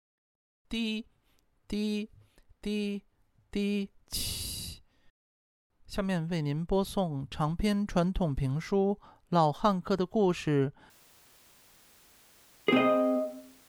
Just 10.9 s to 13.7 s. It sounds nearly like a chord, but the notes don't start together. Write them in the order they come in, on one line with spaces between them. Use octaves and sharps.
G#4 C4 D#5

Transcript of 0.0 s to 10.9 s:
滴滴滴滴七，下面为您播送长篇传统评书《老汉克的故事》